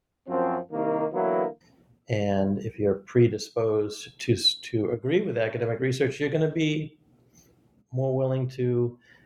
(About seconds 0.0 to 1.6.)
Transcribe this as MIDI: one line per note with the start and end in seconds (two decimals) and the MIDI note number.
0.28 0.57 42
0.28 0.57 53
0.28 0.57 60
0.71 1.05 36
0.71 1.05 51
0.71 1.05 58
1.12 1.46 50
1.12 1.46 52
1.12 1.46 54
1.12 1.46 58
1.12 1.46 59
1.12 1.46 64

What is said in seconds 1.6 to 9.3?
And if you're predisposed to to agree with academic research, you're going to be more willing to